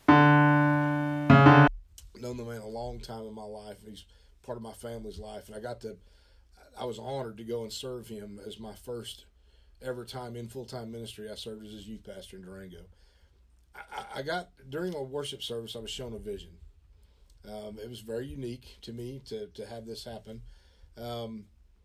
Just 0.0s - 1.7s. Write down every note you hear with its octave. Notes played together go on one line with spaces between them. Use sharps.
D3
C#3
D3